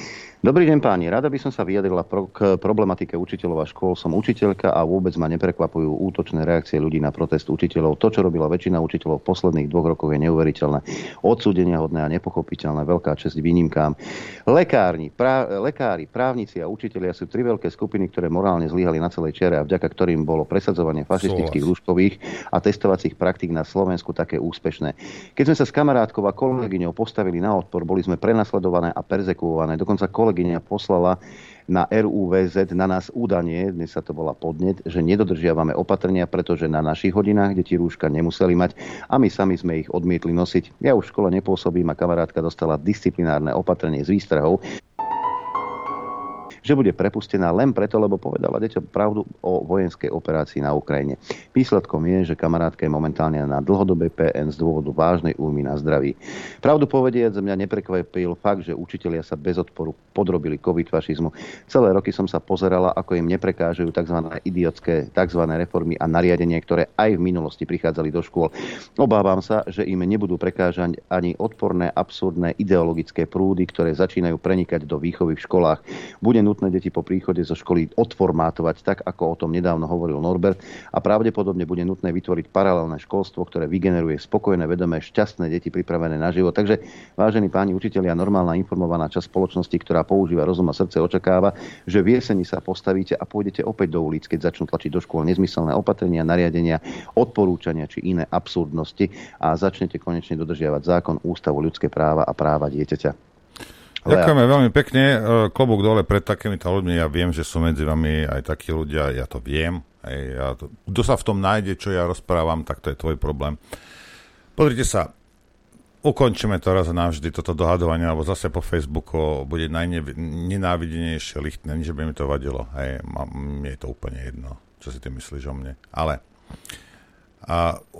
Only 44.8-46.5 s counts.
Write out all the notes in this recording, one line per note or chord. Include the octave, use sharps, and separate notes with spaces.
A5
A#5
B5
C6
C#6